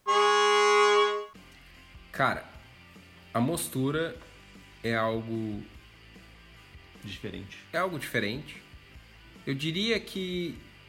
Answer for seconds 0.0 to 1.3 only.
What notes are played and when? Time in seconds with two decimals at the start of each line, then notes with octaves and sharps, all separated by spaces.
0.08 G#3 G#4 C#6